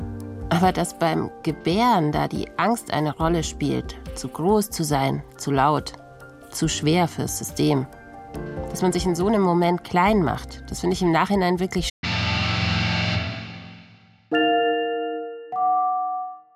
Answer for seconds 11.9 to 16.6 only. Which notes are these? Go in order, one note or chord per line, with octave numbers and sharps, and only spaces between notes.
F2 A2
D#4 A#4 F5 F6 A6 F7
F#5 D6